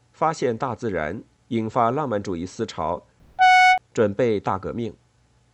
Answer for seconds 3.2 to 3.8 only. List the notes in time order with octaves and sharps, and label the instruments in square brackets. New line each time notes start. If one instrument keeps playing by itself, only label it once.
[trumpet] F#5